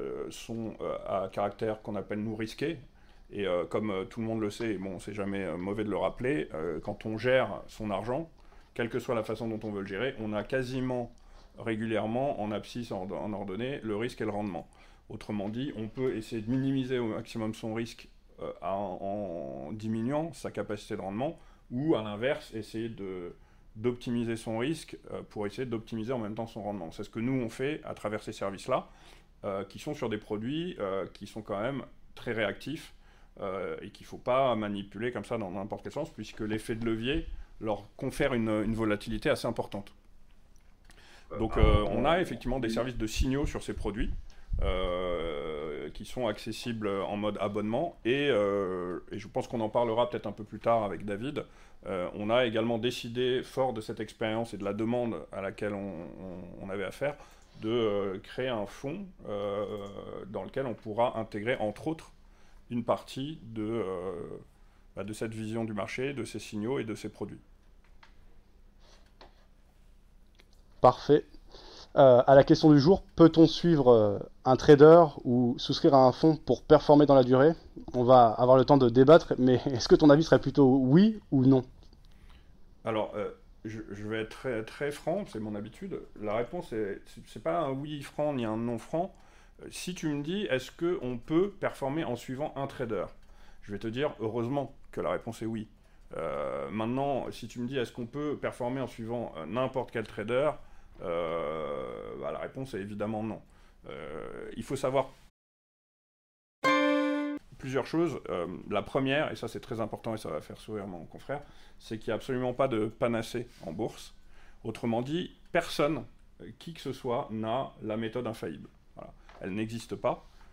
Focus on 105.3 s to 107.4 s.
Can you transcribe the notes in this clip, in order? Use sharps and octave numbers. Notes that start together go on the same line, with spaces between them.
D4 C5 D5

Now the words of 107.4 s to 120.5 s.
plusieurs choses. Euh, la première, et ça c'est très important et ça va faire sourire mon confrère, c'est qu'il n'y a absolument pas de panacée en bourse. Autrement dit, personne, qui que ce soit, n'a la méthode infaillible. Elle n'existe pas.